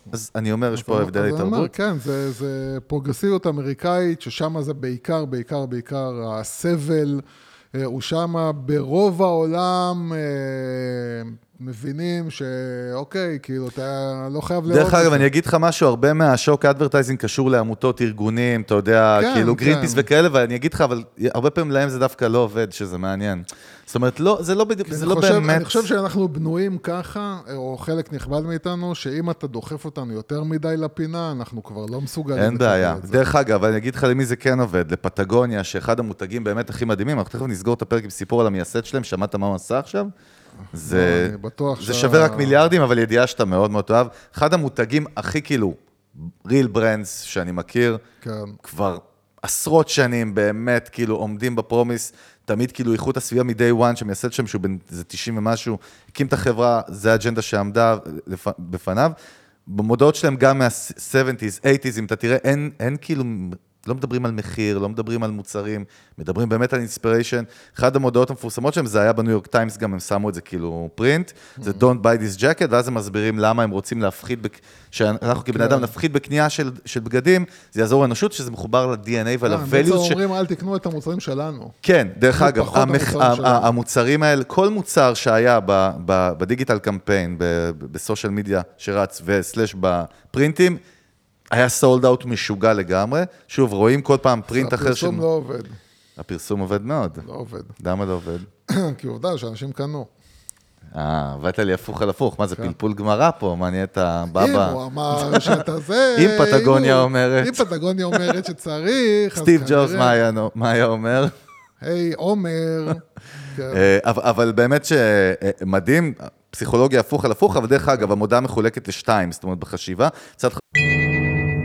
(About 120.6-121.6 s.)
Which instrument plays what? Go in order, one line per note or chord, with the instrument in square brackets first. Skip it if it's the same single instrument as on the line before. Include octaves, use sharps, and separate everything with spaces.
[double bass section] G1 E2 D#3 [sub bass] D3 [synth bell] B6 D#7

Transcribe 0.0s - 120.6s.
אז אני אומר, יש פה אז הבדלי אני אומר, תרבות. כן, זה, פרוגרסיביות אמריקאית, ששם זה בעיקר, בעיקר, בעיקר הסבל, אה, הוא שם ברוב העולם אה, מבינים שאוקיי, כאילו, אתה לא חייב לאהוב דרך אגב. אני אגיד לך משהו, הרבה מהשוק advertising קשור לעמותות, ארגונים, אתה יודע, כן, כאילו כן. גרינפיס וכאלה, ואני אגיד לך, אבל הרבה פעמים להם זה דווקא לא עובד, שזה מעניין. זאת אומרת, לא, זה לא בדיוק, זה לא חושב, באמת... אני חושב שאנחנו בנויים ככה, או חלק נכבד מאיתנו, שאם אתה דוחף אותנו יותר מדי לפינה, אנחנו כבר לא מסוגלים אין בעיה. דרך אגב, אני אגיד לך למי זה כן עובד, לפטגוניה, שאחד המותגים באמת הכי מדהימים, אנחנו תכף נסגור את הפרק עם סיפור על המייסד שלהם, שמעת מה הוא עשה עכשיו? זה, אני בטוח זה שה- שווה רק מיליארדים, אבל ידיעה שאתה מאוד מאוד אוהב. אחד המותגים הכי כאילו, real brands שאני מכיר, כן. כבר עשרות שנים באמת, כאילו עומדים ב promise, תמיד כאילו איכות הסביבה מ-day one, שמייסד שם שהוא בן איזה 90 ומשהו, הקים את החברה, זה האג'נדה שעמדה לפ... בפניו. במודעות שלהם גם מה-70's, 80's, אם אתה תראה, אין, אין כאילו לא מדברים על מחיר, לא מדברים על מוצרים, מדברים באמת על inspiration. אחת המודעות המפורסמות שלהם, זה היה בניו יורק טיימס, גם הם שמו את זה כאילו print, זה Don't buy this jacket, ואז הם מסבירים למה הם רוצים להפחית. שאנחנו כבני אדם נפחית בקנייה של, של בגדים, זה יעזור לאנושות, שזה מחובר ל-DNA אה, ול-values. אומרים, אל תקנו את המוצרים שלנו. כן, דרך אגב. המוצרים האלה, כל מוצר שהיה בדיגיטל קמפיין, בסושיאל מדיה שרץ וסלאש בפרינטים, היה סולד אאוט משוגע לגמרי. שוב, רואים כל פעם פרינט אחר של... הפרסום לא עובד, הפרסום עובד מאוד. לא עובד. למה לא עובד? כי עובדה שאנשים קנו. אה, עבדת לי הפוך על הפוך. מה זה, פלפול גמרא פה? מה, נהיית בבא? אם הוא אמר שאתה זה... אם פטגוניה אומרת. אם פטגוניה אומרת שצריך, סטיב ג'ובס, מה היה- אומר? היי, עומר. כן. אה, אבל באמת שמדהים, פסיכולוגיה הפוך על הפוך, אבל דרך אגב, המודעה מחולקת לשתיים, זאת אומרת בחשיבה, צד אחד